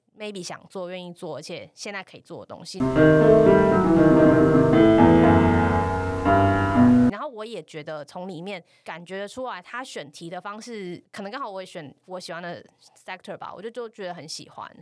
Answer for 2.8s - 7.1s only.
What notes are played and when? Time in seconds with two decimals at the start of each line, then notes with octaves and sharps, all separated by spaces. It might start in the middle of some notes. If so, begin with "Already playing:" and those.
Already playing: C3
2.96 D#3
3.21 A3
3.46 G3
3.71 F#3
3.84 E3
3.97 D#3
4.10 C3
4.17 D#3
4.25 C3
4.31 D#3
4.39 C3
4.46 D#3
4.54 C3
4.73 A2
4.98 E2
5.23 F#2
6.25 G2
6.75 B2